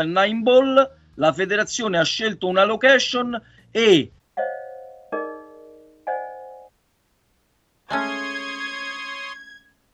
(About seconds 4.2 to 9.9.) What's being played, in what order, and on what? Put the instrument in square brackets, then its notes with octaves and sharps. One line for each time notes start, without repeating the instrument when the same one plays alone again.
[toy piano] C5 C#5 D#5 F5 F#5
D#4 G#4 A#4 D5 D#5
C5 D5 D#5 F#5 G#5
[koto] G#3 A3 C#4 [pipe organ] C#5 C6 D#6 [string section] G#6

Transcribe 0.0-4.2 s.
al nine ball, la federazione ha scelto una location e